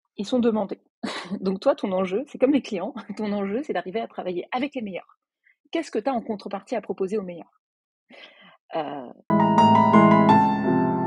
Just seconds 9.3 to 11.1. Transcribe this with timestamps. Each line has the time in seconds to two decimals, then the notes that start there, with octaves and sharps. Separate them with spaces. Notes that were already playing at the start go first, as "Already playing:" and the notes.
Already playing: A2 E3 G#3 B5
9.40 A#5
9.57 A2 A#5
9.75 B5
9.93 E3 G#3 C6
10.11 B5
10.29 C#2 A5
10.64 C3 F3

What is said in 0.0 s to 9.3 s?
ils sont demandés. Donc toi, ton enjeu, c'est comme les clients, ton enjeu, c'est d'arriver à travailler avec les meilleurs. Qu'est-ce que tu as en contrepartie à proposer aux meilleurs? Euh,